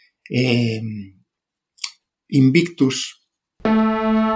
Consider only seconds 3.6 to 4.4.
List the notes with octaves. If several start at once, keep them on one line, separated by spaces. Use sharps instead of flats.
A3